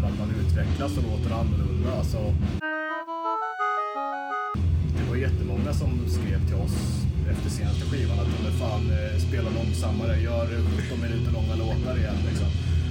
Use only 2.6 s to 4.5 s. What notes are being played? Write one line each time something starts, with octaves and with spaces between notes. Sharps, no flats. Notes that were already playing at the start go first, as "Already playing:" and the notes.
Already playing: D#4
D#5
E4
E4
A4
F#5
G#4
D#5
C#4
F#5
G#4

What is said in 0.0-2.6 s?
med att man utvecklas och låter annorlunda. Alltså,